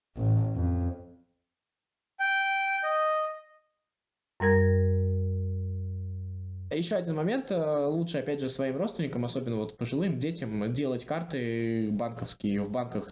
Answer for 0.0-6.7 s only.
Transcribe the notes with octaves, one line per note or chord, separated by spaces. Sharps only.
A1
F2
G5
D#5
F#2 G3 A#4 G#6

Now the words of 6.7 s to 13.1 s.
А, еще один момент. Э, лучше, опять же, своим родственникам, особенно вот пожилым детям, делать карты банковские в банках,